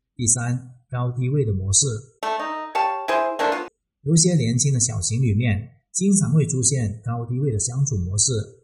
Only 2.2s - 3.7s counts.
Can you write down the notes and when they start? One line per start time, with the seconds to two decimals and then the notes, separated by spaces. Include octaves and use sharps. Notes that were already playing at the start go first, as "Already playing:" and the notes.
2.23 A3
2.39 D#4
2.75 G4 C#5 F5 A5
3.08 E4 G#4 C5
3.39 A3 A#3 D4 C5
3.52 B3 F4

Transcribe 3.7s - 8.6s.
有些年轻的小情侣面经常会出现高低位的相处模式。